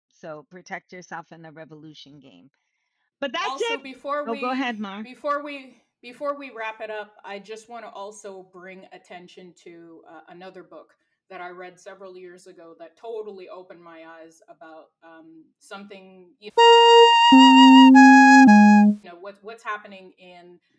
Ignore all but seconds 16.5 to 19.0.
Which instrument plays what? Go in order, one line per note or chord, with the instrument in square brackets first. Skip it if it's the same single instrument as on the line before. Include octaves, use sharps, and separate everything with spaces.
[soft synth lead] A#4 [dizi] A#5
[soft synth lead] C4
[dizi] G#5
[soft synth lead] G#3 [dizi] G#5